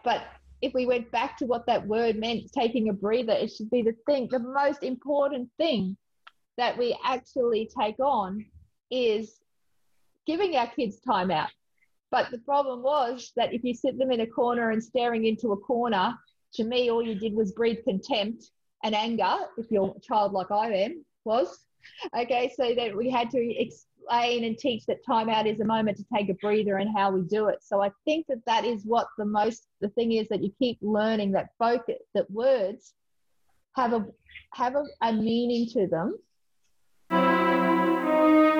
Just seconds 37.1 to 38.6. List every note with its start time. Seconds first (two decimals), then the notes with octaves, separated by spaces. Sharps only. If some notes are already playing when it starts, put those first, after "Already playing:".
Already playing: F#3 C4 E4
38.04 D#4